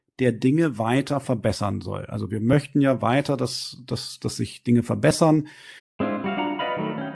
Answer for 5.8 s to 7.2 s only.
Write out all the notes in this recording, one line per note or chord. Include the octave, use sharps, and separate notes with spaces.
G#3 C4 D4 E4 F4
G3 F#4 F5
D4 F4 F#5 A#5
B4 D5 D#5 F5 B5
D#3 F#3 A3
C#4 G5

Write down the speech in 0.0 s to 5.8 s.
der Dinge weiter verbessern soll. Also wir möchten ja weiter, dass, dass, dass sich Dinge verbessern,